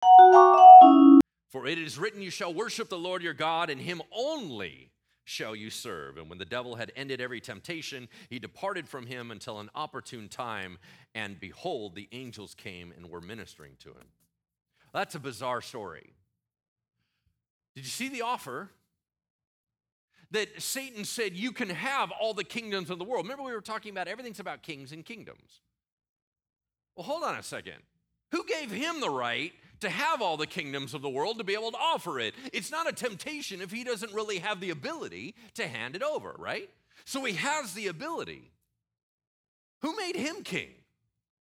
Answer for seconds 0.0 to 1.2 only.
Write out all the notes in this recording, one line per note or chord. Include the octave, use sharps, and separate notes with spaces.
F#5 A#5
F#4
F5 G5 G#5 A#5 C#6 D6
E5 F#5
C#4 D#4 E4